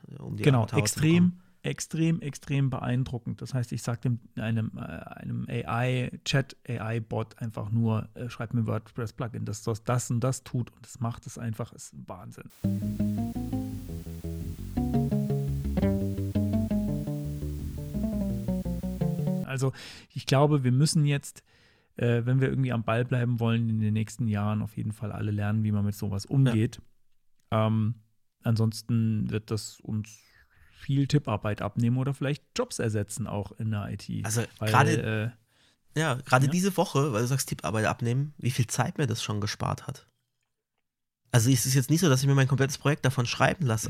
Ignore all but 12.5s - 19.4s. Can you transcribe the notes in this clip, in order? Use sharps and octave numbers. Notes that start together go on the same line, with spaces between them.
G#2 G3
A1 G#3
G#2 G#3
A1 A#3
A1 B3
G#2 C4
F#1
E2
E2
E2
F#1
F#1
C#2 B3
C#3 A#3
C#3 G#3
C#3
C#2
C#2
F#3
G2 G3
G2
G2
G2 G#3
G1 A3
G1 G#3
D3
D3
D2
D2
E1
D3
B1 G#3
A3
B1 G#3
G3
A#2
B1 F#3
B1 F3
B1 F#3
D3 F3
D3
F#3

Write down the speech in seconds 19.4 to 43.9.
Also ich glaube, wir müssen jetzt, äh, wenn wir irgendwie am Ball bleiben wollen, in den nächsten Jahren auf jeden Fall alle lernen, wie man mit sowas umgeht. Ähm, ansonsten wird das uns viel Tipparbeit abnehmen oder vielleicht Jobs ersetzen auch in der IT. Also gerade- äh, Ja, gerade Ja. diese Woche, weil du sagst Tipparbeit abnehmen, wie viel Zeit mir das schon gespart hat. Also es ist jetzt nicht so, dass ich mir mein komplettes Projekt davon schreiben lasse,